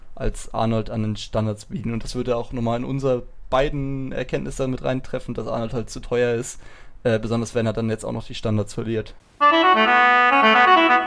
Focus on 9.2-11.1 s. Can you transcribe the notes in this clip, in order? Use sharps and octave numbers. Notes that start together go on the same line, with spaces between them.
D4
E4
F#4
A3
B3
C#4
A3
B3
F#4
E4
B3